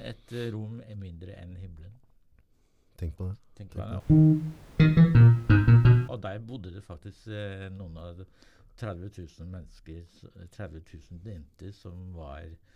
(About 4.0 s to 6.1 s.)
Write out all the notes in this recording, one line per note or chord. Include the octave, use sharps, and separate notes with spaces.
D#3
D#3
E3
A#2
G#2
A#2
B2